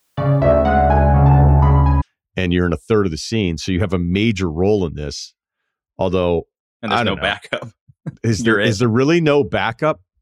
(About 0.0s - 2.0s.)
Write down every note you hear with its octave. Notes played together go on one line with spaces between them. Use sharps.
C#3 D5
D2 E5
G#3 F#5
D2 G#5
C#3
A5
D2
C#3 B5
G#5